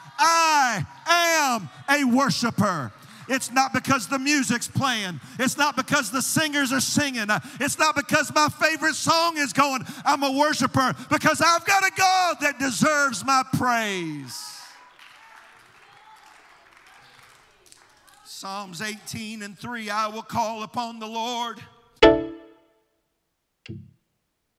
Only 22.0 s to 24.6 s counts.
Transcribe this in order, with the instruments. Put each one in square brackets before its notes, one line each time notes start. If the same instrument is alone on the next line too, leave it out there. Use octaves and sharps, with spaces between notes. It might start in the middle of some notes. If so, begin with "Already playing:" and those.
[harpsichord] D4 E4 A4